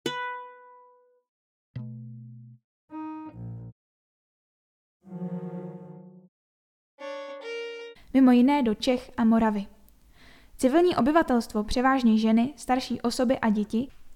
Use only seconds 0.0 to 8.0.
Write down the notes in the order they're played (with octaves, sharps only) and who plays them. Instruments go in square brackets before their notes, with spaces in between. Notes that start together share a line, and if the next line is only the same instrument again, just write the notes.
[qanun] B4
[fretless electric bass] B2 A3
[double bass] D#4
A#1
[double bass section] D#3 F3 F#3
[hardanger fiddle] D4 C#5
A#4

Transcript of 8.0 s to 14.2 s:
mimo jiné do Čech a Moravy. Civilní obyvatelstvo, převážně ženy, starší osoby a děti,